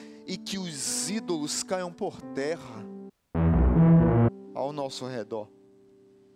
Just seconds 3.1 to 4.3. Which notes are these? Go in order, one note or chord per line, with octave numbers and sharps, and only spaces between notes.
E2
B1
E3
A#2